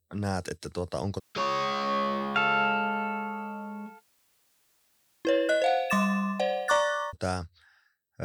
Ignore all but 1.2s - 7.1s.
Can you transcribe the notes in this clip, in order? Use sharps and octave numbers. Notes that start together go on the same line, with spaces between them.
G#3 C#5
A4 F5
E4 B4 C#5
D#5 F#6
C5 F5 F#5
G3 C6 D6 A6 E7
C5 D5 F#5
D5 A#5 C#6 D6 F#6 A6